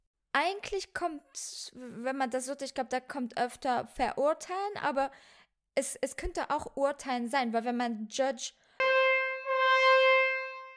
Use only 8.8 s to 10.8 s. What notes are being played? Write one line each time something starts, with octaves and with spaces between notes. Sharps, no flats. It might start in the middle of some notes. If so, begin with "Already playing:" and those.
Already playing: C5
C5